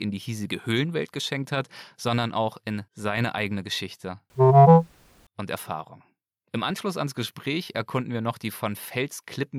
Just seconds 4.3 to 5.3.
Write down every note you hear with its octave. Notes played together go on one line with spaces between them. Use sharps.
C3
C#3
E3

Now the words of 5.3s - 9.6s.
und Erfahrung. Im Anschluss ans Gespräch erkunden wir noch die von Felsklippen